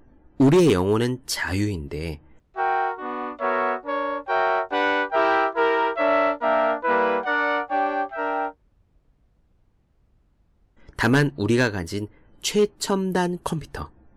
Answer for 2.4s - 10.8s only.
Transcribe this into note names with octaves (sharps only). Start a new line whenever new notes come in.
F#4 A#4 E5 G5
B3 D4 F#4
B3 F#4 A#4 C#5 E5
D4 A#4 C#5
F#4 A#4 C#5 E5 G5
D4 G4 B4 F#5
E4 G4 A#4 E5 G5
E4 G4 A#4
D4 A#4 C#5 E5
A#3 D4 A#4 E5 G5
G3 A#3 E4 B4
D4 A#4 D5 F#5
D4 G4 C#5 G5
D4 A#4 E5 G5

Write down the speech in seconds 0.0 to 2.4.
우리의 영혼은 자유인데